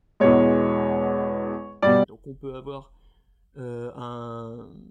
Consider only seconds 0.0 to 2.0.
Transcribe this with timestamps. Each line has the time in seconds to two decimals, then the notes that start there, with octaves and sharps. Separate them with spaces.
0.20 E2 B2 G#3 C#5
1.82 B2 G3 D5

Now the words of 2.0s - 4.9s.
Donc on peut avoir un,